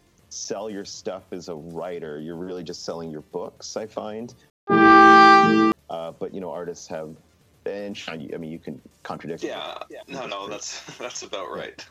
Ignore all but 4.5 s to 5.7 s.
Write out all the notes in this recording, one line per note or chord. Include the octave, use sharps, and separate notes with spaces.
E3 A3 E4 G4
E3 A3 E4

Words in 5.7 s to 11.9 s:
Uh, but you know, artists have, and Shawn, you, I mean, you can contradict. me. Yeah, no, no, that's that's about right.